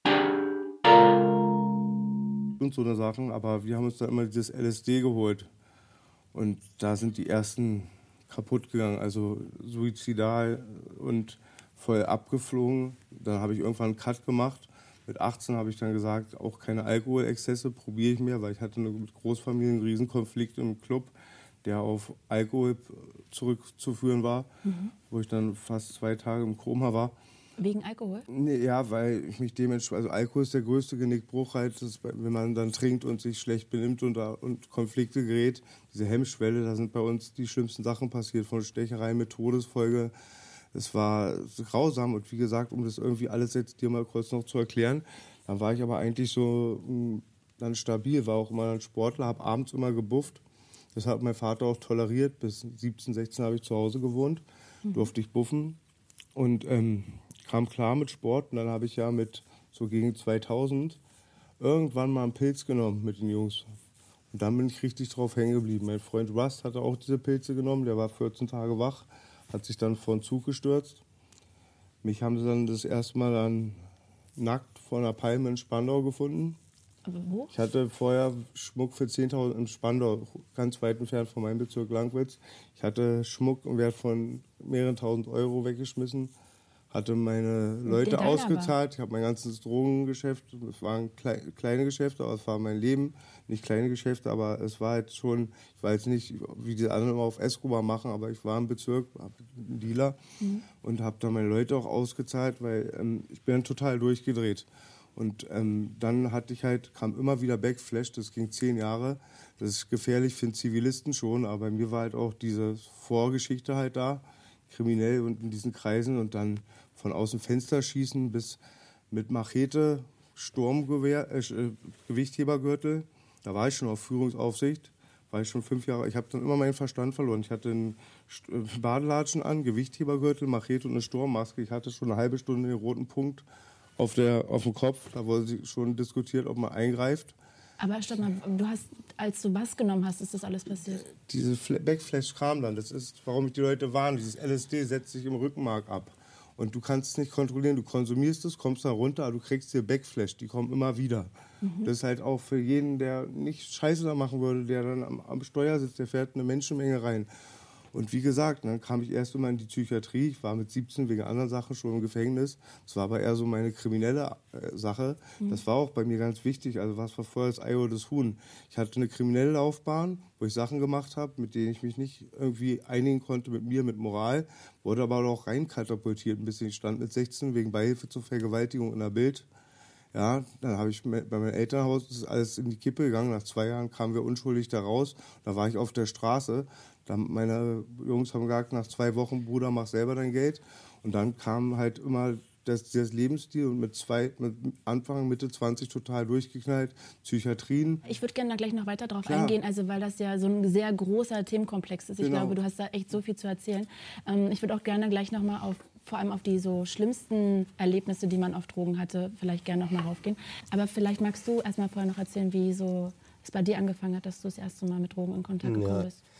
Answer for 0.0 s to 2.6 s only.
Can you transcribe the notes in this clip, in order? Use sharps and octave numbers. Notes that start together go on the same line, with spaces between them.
D4 G4 G#4 F#5 G#5
C#2 F4 A4 A#4 D5 F5